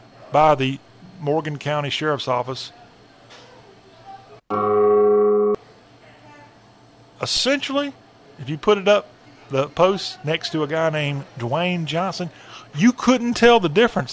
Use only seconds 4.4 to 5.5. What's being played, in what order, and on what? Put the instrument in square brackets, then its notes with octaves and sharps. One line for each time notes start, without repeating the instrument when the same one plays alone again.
[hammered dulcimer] G#2 F#4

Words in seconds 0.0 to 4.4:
by the Morgan County Sheriff's Office